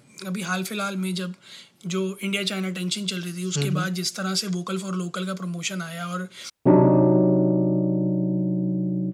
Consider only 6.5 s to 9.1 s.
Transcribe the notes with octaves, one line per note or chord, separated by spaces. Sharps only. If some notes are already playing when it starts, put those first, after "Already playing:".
C3 F#3 D4 D#4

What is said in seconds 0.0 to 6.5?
अभी हाल फ़िलहाल में जब जो इंडिया चाइना टेंशन चल रही थी उसके बाद जिस तरह से वोकल फॉर लोकल का प्रमोशन आया और